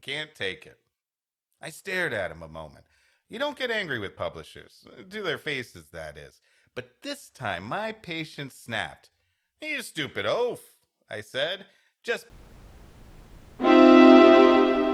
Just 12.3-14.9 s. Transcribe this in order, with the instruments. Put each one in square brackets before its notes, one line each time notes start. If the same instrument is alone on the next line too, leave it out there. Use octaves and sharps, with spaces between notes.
[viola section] C4 D#4 F4 G4 E5